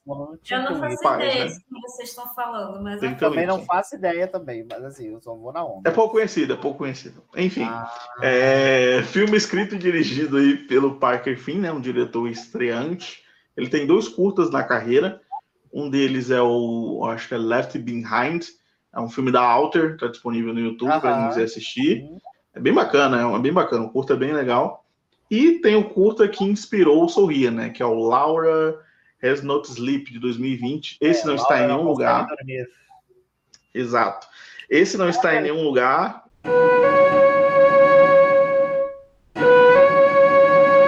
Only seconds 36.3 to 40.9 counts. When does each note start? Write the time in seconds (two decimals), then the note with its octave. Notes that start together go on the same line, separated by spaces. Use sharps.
36.47 B4
36.83 C#5
37.20 C#5
39.38 B4
39.75 C#5